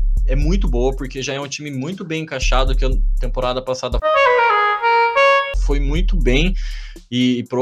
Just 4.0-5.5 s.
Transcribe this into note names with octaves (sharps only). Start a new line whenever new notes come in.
D#5
C#5
B4
A#4
G#4
A#4
C#5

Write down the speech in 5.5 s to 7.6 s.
foi muito bem, e, e